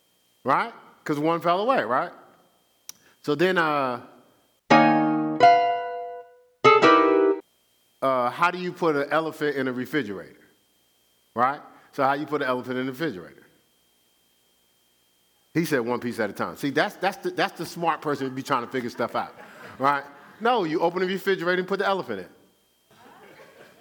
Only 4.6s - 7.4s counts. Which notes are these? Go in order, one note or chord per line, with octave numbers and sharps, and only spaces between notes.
D#3 A#3 D#4 C#5 G#5
B4 F5
G#4 A4
D#4 E4 G4 A#4 B4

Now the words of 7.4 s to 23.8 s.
uh, how do you put an elephant in a refrigerator? Right? So, how do you put an elephant in a refrigerator? He said one piece at a time. See, that's, that's, the, that's the smart person be trying to figure stuff out, right? No, you open the refrigerator and put the elephant in.